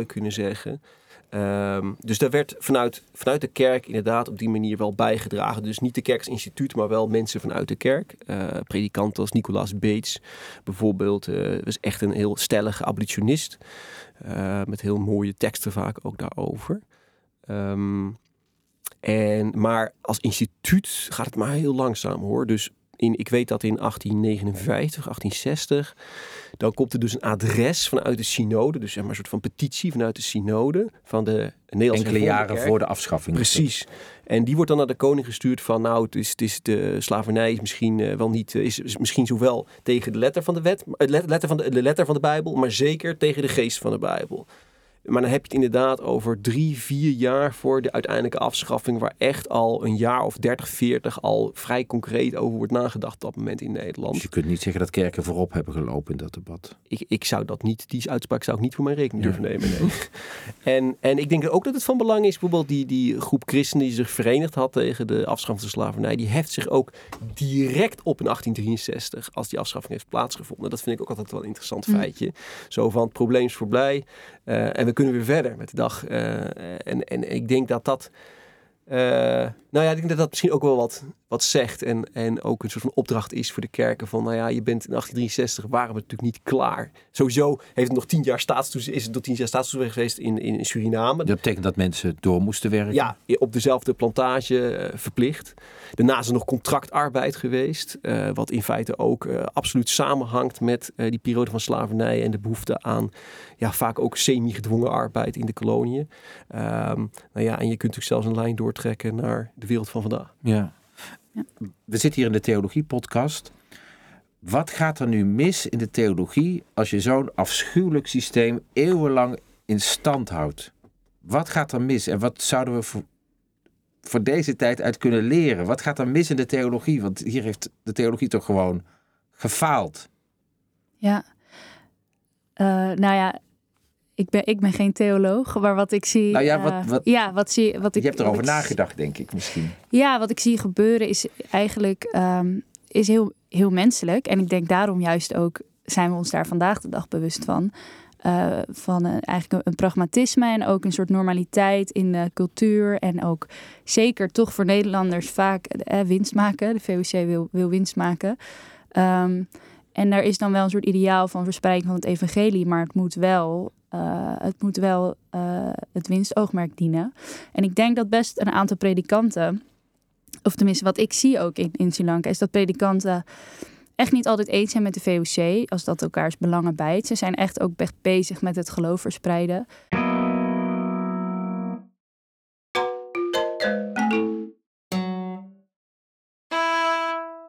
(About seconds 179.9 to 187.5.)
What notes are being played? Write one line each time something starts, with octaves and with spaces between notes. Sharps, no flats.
F#3 A#3 B3 E4 D#5
F#4 B4 F#5 A#5 C6
F4
A#4 C5 D#5 A5 C6
G#3 B4 C5 D5 D#5
A3 C4 G#5
E4 A4
F#3
E4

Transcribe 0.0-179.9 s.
je kunnen zeggen. Ehm, dus daar werd vanuit, vanuit de kerk inderdaad op die manier wel bijgedragen. Dus niet de kerk instituut, maar wel mensen vanuit de kerk. Eh predikanten als Nicolaas Beets bijvoorbeeld. eh was echt een heel stellige abolitionist. eh, met heel mooie teksten vaak ook daarover. Ehm, en, maar als instituut gaat het maar heel langzaam hoor. Dus in, ik weet dat in 1859, 1860, dan komt er dus een adres vanuit de synode, dus zeg maar een soort van petitie vanuit de synode van de Nederlandse Enkele jaren voor de afschaffing. Precies. En die wordt dan naar de koning gestuurd van nou, het is, het is de slavernij is misschien eh, wel niet, eh, is, is misschien zowel tegen de letter van de wet, eh, let- letter van de, de letter van de Bijbel, maar zeker tegen de geest van de Bijbel. Maar dan heb je het inderdaad over drie, vier jaar voor de uiteindelijke afschaffing, waar echt al een jaar of 30, 40 al vrij concreet over wordt nagedacht op dat moment in Nederland. Dus je kunt niet zeggen dat kerken voorop hebben gelopen in dat debat. ik, ik zou dat niet, die uitspraak zou ik niet voor mijn rekening Ja. durven nemen. Nee. en, en ik denk ook dat het van belang is, bijvoorbeeld die, die groep christenen die zich verenigd had tegen de afschaffing van de slavernij, die heft zich ook direct op in 1863, als die afschaffing heeft plaatsgevonden. Dat vind ik ook altijd wel een interessant Mm. feitje. Zo van het probleem is voorbij eh, en we kunnen weer verder met de dag. Eh, en, en ik denk dat dat. eh, nou ja, ik denk dat dat misschien ook wel wat, wat zegt. En, en ook een soort van opdracht is voor de kerken. Van nou ja, je bent in 1863 waren we natuurlijk niet klaar. Sowieso heeft het nog tien jaar staatstoezicht, is het nog tien jaar staatstoezicht geweest in, in Suriname. Dat betekent dat mensen door moesten werken. Ja, op dezelfde plantage eh, verplicht. Daarna is er nog contractarbeid geweest. eh, wat in feite ook eh, absoluut samenhangt met die periode van slavernij en de behoefte aan ja, vaak ook semi-gedwongen arbeid in de koloniën. Ehm, nou ja, en je kunt natuurlijk zelfs een lijn doortrekken naar de wereld van vandaag. Ja. Ja. We zitten hier in de theologie-podcast. Wat gaat er nu mis in de theologie als je zo'n afschuwelijk systeem eeuwenlang in stand houdt? Wat gaat er mis en wat zouden we voor, voor deze tijd uit kunnen leren? Wat gaat er mis in de theologie? Want hier heeft de theologie toch gewoon gefaald. Ja. Eh, nou ja, ik ben, ik ben geen theoloog, maar wat ik zie. Nou ja, wat- eh, wat- ja, wat zie, wat ik, je hebt erover ik- nagedacht, denk ik misschien. Ja, wat ik zie gebeuren is eigenlijk ehm, is heel, heel menselijk. En ik denk daarom juist ook zijn we ons daar vandaag de dag bewust van. Eh, van een, eigenlijk een, een pragmatisme en ook een soort normaliteit in de cultuur. En ook zeker toch voor Nederlanders vaak eh, winst maken. De VOC wil, wil winst maken. Ehm, en daar is dan wel een soort ideaal van verspreiding van het evangelie. Maar het moet wel, eh, het, moet wel eh, het winstoogmerk dienen. En ik denk dat best een aantal predikanten of tenminste wat ik zie ook in, in Sri Lanka, is dat predikanten echt niet altijd eens zijn met de VOC, als dat elkaars belangen bijt. Ze zijn echt ook echt bezig met het geloof verspreiden.